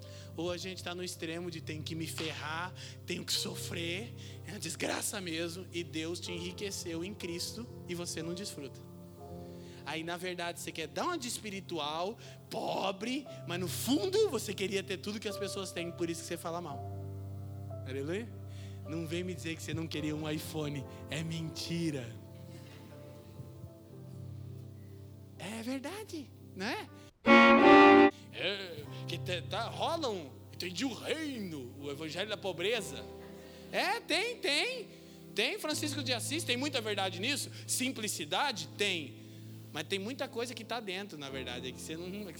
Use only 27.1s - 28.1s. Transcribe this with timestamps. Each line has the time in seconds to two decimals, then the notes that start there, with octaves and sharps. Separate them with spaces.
27.26 A#3 C#4 F4
27.60 D4 F4 G4